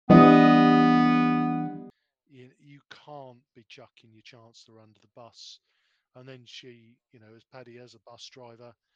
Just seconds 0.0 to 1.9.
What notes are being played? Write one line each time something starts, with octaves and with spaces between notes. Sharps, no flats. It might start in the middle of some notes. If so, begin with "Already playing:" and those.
E3 G3 B3 D4 D#5